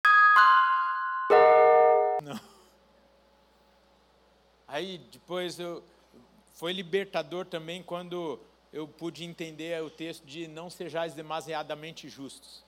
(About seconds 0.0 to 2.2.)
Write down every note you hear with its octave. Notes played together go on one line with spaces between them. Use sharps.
D#6 G#6
C6 F6 F#6
G#4 A#4 D#5 F#5